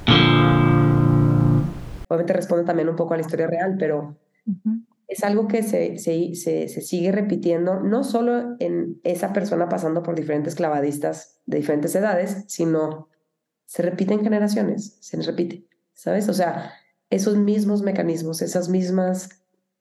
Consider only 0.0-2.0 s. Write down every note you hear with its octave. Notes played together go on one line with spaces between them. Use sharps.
A#2 D3 F3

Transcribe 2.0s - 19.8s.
Obviamente responde también un poco a la historia real, pero es algo que se, se, se, se, sigue repitiendo, no solo en esa persona pasando por diferentes clavadistas de diferentes edades, sino se repite en generaciones, se repite, ¿sabes? O sea, esos mismos mecanismos, esas mismas